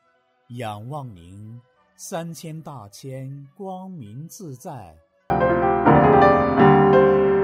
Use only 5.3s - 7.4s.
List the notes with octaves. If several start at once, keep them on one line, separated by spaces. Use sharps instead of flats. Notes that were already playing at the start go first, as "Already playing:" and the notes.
Already playing: D2 C3 F3 G5
C5
F4
G4
F1 D#2 D3 F3 A#4
D5
G#4
G4
D5
D#2 D3 G3
C5